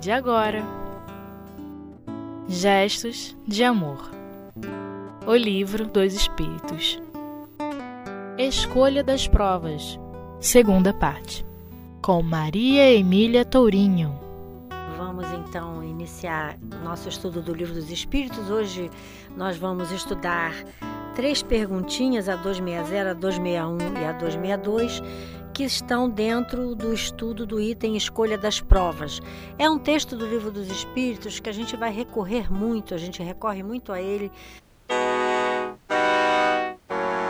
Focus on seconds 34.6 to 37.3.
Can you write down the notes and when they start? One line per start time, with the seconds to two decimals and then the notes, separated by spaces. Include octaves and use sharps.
34.90 B2 G#3 B3 D#4 F#4
35.90 G3 B3 D#4 F#4
36.90 A2 F#3 A#3 C#4 E4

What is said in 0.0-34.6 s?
de agora. Gestos de Amor. O Livro dos Espíritos. Escolha das Provas. Segunda parte. Com Maria Emília Tourinho. Vamos então iniciar nosso estudo do Livro dos Espíritos. Hoje nós vamos estudar três perguntinhas, a 260, a 261 e a 262 que estão dentro do estudo do item Escolha das Provas. É um texto do Livro dos Espíritos que a gente vai recorrer muito, a gente recorre muito a ele,